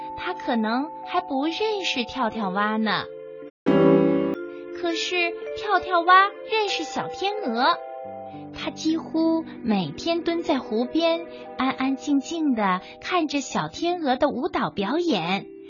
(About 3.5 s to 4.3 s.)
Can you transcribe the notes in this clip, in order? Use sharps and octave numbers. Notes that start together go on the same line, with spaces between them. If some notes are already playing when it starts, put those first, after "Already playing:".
E3 G3 C#4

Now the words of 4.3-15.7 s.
可是跳跳蛙认识小天鹅，它几乎每天蹲在湖边，安安静静的看着小天鹅的舞蹈表演，